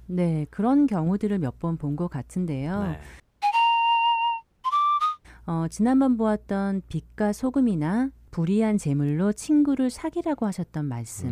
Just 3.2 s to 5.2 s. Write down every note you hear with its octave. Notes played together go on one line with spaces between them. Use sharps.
G#5
A#5
C6
D6
D#6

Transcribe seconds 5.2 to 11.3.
어, 지난번 보았던 빛과 소금이나 불의한 재물로 친구를 사기라고 하셨던 말씀.